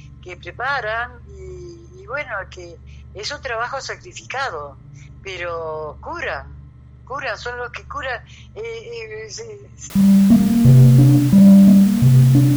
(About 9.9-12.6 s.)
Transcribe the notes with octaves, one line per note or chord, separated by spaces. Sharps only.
G3
A#3
C3
D4
G3
A#3
C3
D4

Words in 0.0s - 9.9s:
que preparan y, y bueno, que es un trabajo sacrificado, pero curan curan, son los que curan. Eh, eh,